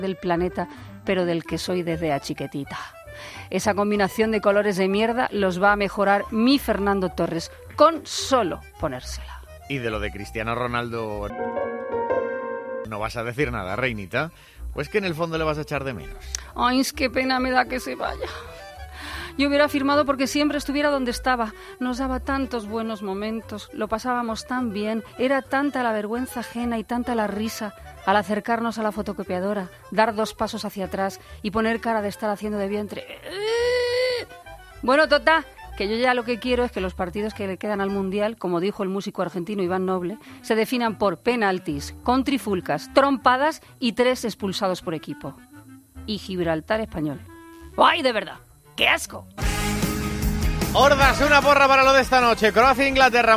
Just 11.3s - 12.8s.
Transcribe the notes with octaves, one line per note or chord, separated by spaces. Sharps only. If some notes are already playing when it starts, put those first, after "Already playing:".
Already playing: A#2 C5 F#5
A#4
C#5
A#4
C5